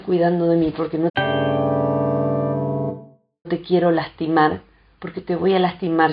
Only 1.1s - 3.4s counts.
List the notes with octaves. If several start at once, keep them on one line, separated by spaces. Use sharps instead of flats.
G2 C#3 A3 G4 D5 G5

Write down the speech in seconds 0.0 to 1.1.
cuidando de mí porque no